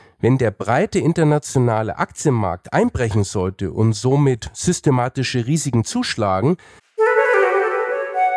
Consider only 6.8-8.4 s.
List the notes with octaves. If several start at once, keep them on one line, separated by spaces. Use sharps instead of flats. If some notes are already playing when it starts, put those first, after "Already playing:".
A4
B4
C#5
B4
G4
F#4
G4
A4
B4
C#5
F#5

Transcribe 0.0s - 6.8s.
wenn der breite internationale Aktienmarkt einbrechen sollte und somit systematische Risiken zuschlagen,